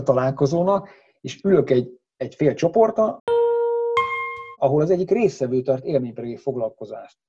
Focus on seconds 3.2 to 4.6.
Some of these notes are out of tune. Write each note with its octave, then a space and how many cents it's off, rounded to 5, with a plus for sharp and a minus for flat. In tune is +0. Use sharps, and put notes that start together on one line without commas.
A#4 +15
C6 +30